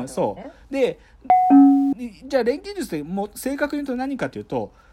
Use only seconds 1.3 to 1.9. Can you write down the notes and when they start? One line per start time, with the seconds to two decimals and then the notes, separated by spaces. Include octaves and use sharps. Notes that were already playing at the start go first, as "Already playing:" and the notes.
Already playing: F#5
1.50 C#4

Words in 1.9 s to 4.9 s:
じゃあ錬金術ってもう正確に言うと何かというと